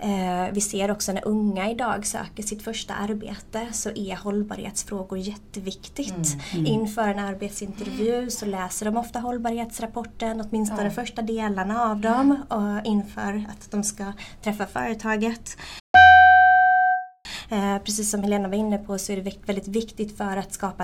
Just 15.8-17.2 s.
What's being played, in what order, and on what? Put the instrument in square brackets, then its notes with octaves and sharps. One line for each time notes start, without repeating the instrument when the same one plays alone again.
[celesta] F#5 G6